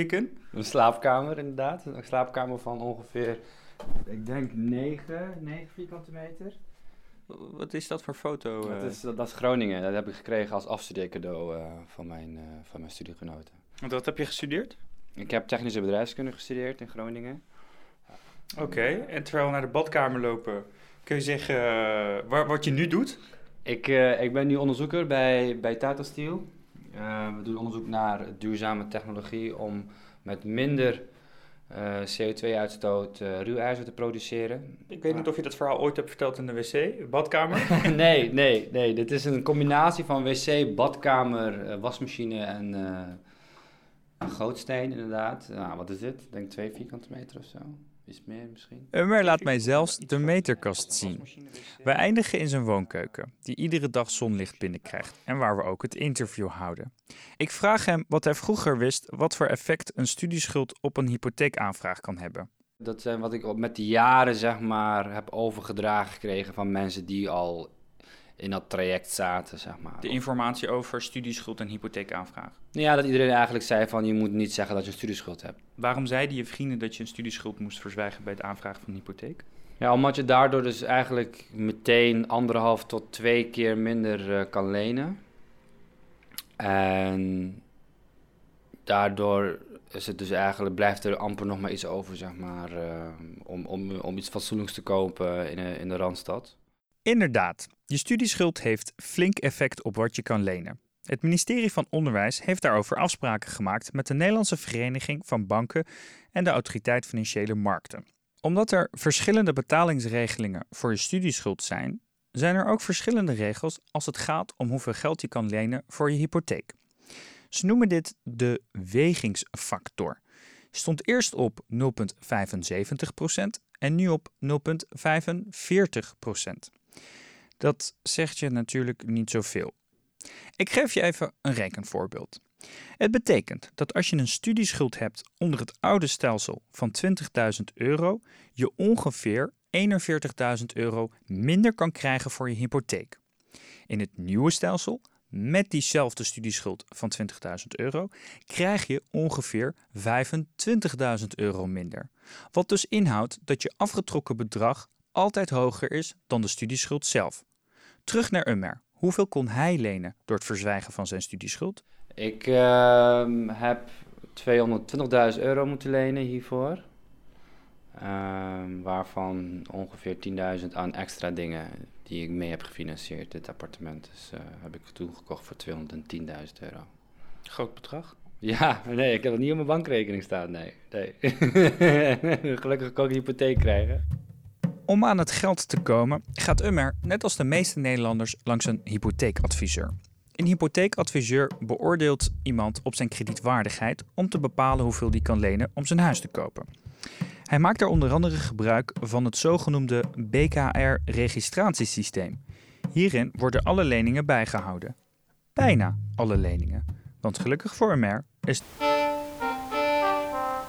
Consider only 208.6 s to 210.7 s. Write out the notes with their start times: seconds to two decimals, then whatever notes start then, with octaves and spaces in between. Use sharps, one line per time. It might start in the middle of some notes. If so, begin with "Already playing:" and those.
208.80 D4 A4
209.41 C4 A#4
209.71 D4 A4
210.02 G4
210.33 C4